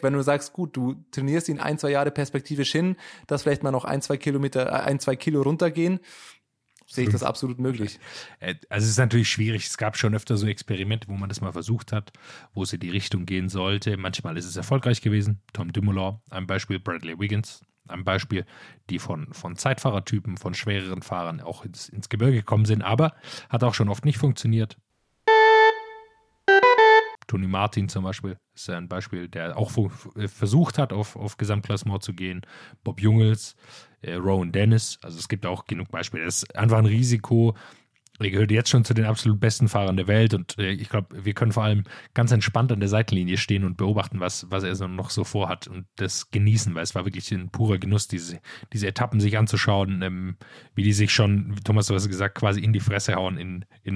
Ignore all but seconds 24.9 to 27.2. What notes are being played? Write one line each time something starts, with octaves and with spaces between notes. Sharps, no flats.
A4
G4
B4
A4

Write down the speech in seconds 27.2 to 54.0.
Tony Martin zum Beispiel ist ein Beispiel, der auch äh, versucht hat, auf, auf Gesamtklassement zu gehen. Bob Jungels, äh, Rowan Dennis, also es gibt auch genug Beispiele. Das ist einfach ein Risiko, er gehört jetzt schon zu den absolut besten Fahrern der Welt und äh, ich glaube, wir können vor allem ganz entspannt an der Seitenlinie stehen und beobachten, was, was er so noch so vorhat und das genießen, weil es war wirklich ein purer Genuss, diese, diese Etappen sich anzuschauen, ähm, wie die sich schon, Thomas, du hast gesagt, quasi in die Fresse hauen in, in